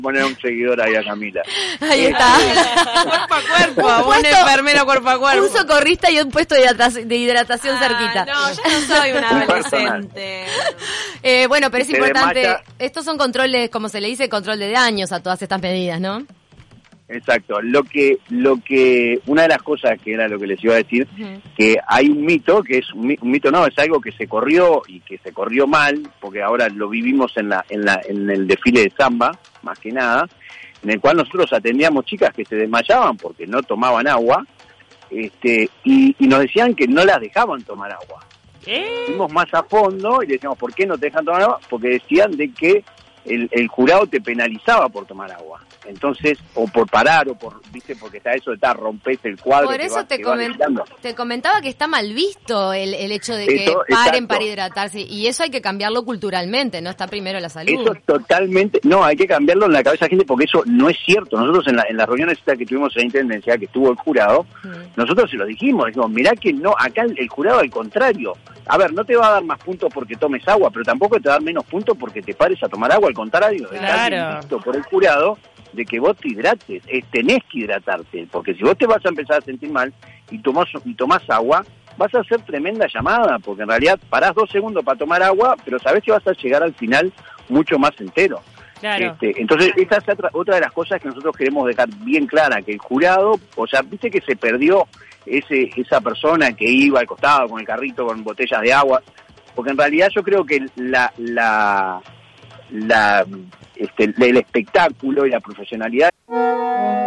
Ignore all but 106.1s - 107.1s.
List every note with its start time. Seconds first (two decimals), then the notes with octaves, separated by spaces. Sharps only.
106.31 B3 A#4
106.53 B3
106.76 G#3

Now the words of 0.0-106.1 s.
poner un seguidor ahí a Camila. Ahí Eh, está. cuerpo a cuerpo, Un un, puesto- enfermero cuerpo a cuerpo. Un socorrista y un puesto de hidratación, de hidratación Ah, cerquita. No, yo no soy una Un adolescente. Eh, bueno, pero es Se importante. desmaya. Estos son controles, como se le dice, control de daños a todas estas medidas, ¿no? Exacto. Lo que, lo que, una de las cosas que era lo que les iba a decir, que hay un mito, que es un, mi- un mito no, es algo que se corrió y que se corrió mal, porque ahora lo vivimos en la, en la, en el desfile de samba, más que nada, en el cual nosotros atendíamos chicas que se desmayaban porque no tomaban agua, este, y, y nos decían que no las dejaban tomar agua. Fuimos más a fondo y decíamos, ¿por qué no te dejan tomar agua? Porque decían de que el, el jurado te penalizaba por tomar agua. Entonces, o por parar, o por, viste, porque está eso de estar, rompes el cuadro. Por eso te, que va comen- gritando. te comentaba que está mal visto el, el hecho de que Eso, paren exacto. para hidratarse. Y eso hay que cambiarlo culturalmente, no está primero la salud. Eso es totalmente, no, hay que cambiarlo en la cabeza de la gente porque eso no es cierto. Nosotros en, la, en las reuniones que tuvimos en la Intendencia, que estuvo el jurado, nosotros se lo dijimos, dijimos, mirá que no, acá el, el jurado al contrario. A ver, no te va a dar más puntos porque tomes agua, pero tampoco te va a dar menos puntos porque te pares a tomar agua, al contrario, está Claro. visto por el jurado de que vos te hidrates, eh, tenés que hidratarte, porque si vos te vas a empezar a sentir mal y tomás, y tomás agua, vas a hacer tremenda llamada, porque en realidad parás dos segundos para tomar agua, pero sabés que vas a llegar al final mucho más entero. Claro. Este, entonces, esta es otra, otra de las cosas que nosotros queremos dejar bien clara, que el jurado, o sea, viste que se perdió ese esa persona que iba al costado con el carrito con botellas de agua, porque en realidad yo creo que la la la este, el espectáculo y la profesionalidad